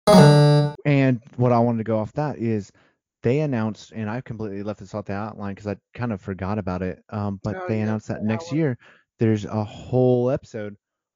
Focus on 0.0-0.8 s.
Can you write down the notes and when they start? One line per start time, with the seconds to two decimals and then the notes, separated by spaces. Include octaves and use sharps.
0.08 G#3
0.13 F#3
0.18 D3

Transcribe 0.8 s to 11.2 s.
And what I wanted to go off that is they announced, and I completely left this off the outline because I kind of forgot about it. Um, but Oh, they yeah, announced that that next one. year there's a whole episode